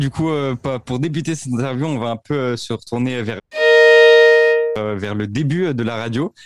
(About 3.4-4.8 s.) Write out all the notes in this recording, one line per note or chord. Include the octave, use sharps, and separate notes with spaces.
A#4 D#5